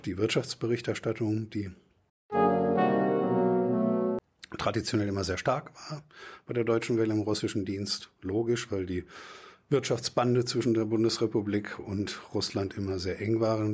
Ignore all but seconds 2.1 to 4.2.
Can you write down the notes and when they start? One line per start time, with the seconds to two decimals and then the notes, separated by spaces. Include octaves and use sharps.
2.32 F#2 D3 F#3 A#3 G#4
2.76 C3 D#3 G3 A#3 F#4
3.20 B2 F#3 A#3
3.65 B2 F#3 A3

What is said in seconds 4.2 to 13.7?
traditionell immer sehr stark war bei der Deutschen Welle im russischen Dienst, logisch, weil die Wirtschaftsbande zwischen der Bundesrepublik und Russland immer sehr eng waren.